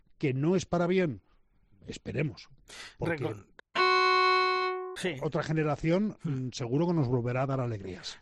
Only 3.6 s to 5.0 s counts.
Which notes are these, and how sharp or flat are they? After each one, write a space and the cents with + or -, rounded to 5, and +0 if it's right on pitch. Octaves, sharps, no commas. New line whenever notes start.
F#4 +0 C6 +5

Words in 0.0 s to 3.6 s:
Que no es para bien, Esperemos. Porque